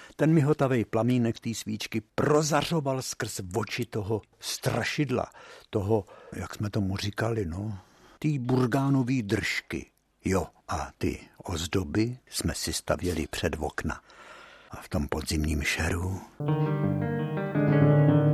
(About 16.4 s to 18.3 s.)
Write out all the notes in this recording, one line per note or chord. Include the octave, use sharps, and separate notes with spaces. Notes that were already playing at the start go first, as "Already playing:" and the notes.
Already playing: D3 D4
D#3
G3
G2
A#3
D#3
G3
D3 G#3 D4
D3 C#4 D4
D3 D4
D#3
D3 D#3 D4